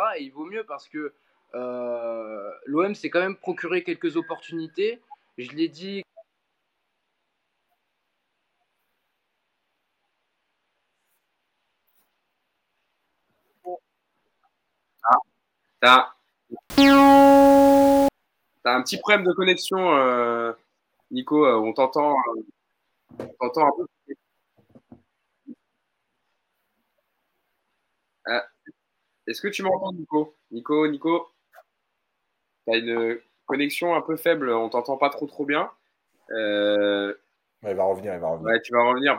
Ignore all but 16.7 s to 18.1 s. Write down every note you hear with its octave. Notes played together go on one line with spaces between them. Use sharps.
C#4